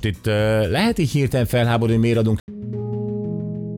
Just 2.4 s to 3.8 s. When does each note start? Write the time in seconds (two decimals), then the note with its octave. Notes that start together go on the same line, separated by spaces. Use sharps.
2.48 G#3
2.62 A#2
2.73 G#4
2.79 A#2
2.93 G#3
3.08 G#3
3.24 E3
3.40 E3
3.55 G#3